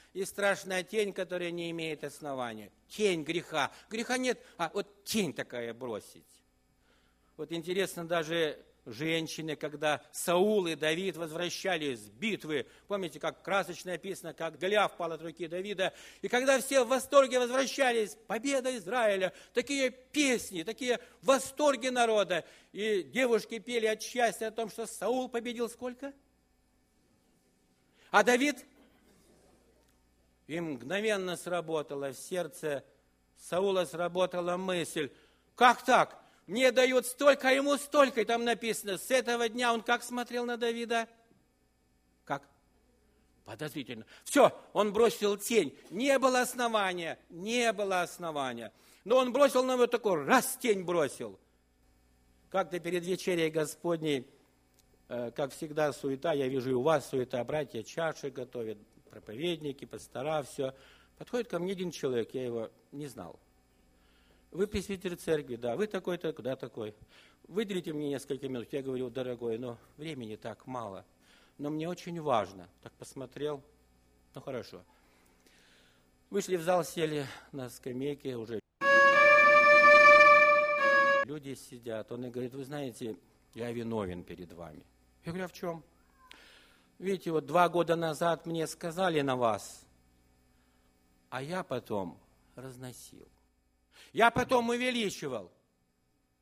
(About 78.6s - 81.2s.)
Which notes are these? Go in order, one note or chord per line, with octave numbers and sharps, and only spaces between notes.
C#5
D5
C#5